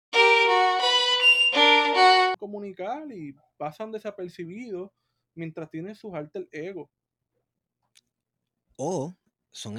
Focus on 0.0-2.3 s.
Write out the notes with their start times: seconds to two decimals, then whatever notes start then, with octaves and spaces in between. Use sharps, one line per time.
0.13 G4 A#4
0.47 F#4
0.81 B4 B5
1.22 F7
1.53 D4 A#4
1.95 F#4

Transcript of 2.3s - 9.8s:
comunicar y pasan desapercibidos mientras tienen sus alter ego. O son